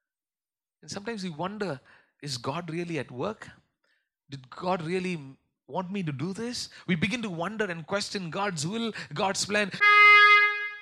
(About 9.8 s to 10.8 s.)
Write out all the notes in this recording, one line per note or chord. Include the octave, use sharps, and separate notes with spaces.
G#4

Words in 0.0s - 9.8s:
And sometimes we wonder, is God really at work? Did God really want me to do this? We begin to wonder and question God's will, God's plan.